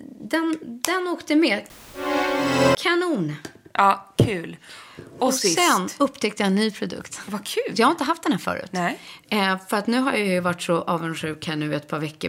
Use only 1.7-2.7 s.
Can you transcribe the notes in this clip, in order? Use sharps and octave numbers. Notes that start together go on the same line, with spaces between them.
C#4 D4 F#4 C5
F2 C3 C#4 C5 B5 E7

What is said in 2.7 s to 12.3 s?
Kanon! Ja, kul. Och, Och sen upptäckte jag en ny produkt. Vad kul. Jag har inte haft den här förut. Nej. Eh, för att nu har jag ju varit så avundsjuk här nu ett par veckor